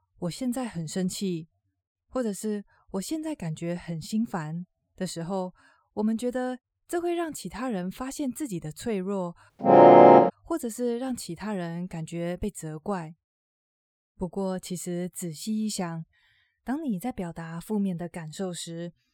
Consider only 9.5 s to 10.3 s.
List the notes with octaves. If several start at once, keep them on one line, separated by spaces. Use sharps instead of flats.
A#2 D3 F#3 G#3 A#3 C4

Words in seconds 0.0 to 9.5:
我现在很生气，或者是我现在感觉很心烦的时候，我们觉得这会让其他人发现自己的脆弱。